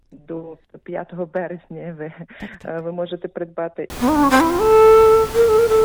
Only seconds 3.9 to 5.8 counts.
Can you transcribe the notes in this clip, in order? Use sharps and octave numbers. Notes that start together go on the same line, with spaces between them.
B3
D#4
D4
C#4
C4
E4
F4
A4
A#4
A4
A#4
A4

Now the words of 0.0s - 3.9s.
до 5 березня ви, е, ви можете придбати